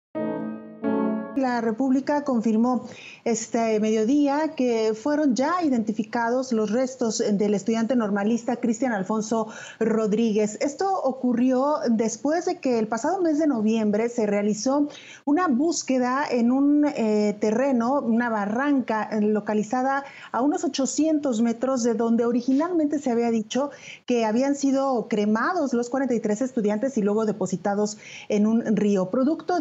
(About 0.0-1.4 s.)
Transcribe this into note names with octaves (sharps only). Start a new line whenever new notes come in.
A2 E3 A3 C#4 D#4
G#2 F#3 A3 C#4